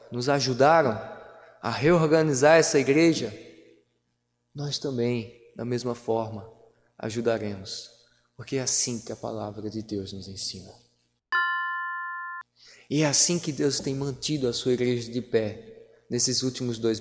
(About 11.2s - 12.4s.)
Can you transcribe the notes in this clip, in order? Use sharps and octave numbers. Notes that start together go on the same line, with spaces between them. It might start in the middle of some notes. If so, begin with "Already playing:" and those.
C6 F6 A6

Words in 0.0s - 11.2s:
nos ajudaram a reorganizar essa igreja, nós também, da mesma forma, ajudaremos, porque é assim que a palavra de Deus nos ensina.